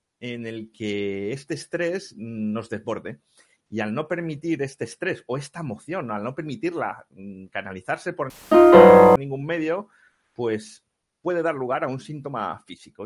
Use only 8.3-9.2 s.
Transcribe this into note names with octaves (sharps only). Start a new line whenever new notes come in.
D#4 F4
G2 F#3 A4 B4 C5 A#5